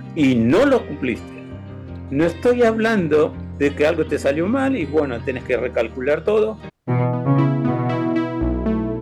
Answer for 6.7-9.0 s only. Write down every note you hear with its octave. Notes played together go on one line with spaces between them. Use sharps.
B2 E3
B3
C#3
E4
B2 B3
E4
E4
B1
A3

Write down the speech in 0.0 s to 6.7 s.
y no lo cumpliste. No estoy hablando de que algo te salió mal y bueno, tienes que recalcular todo